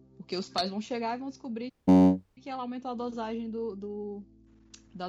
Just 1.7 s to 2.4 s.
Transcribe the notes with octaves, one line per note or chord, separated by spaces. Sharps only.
F#2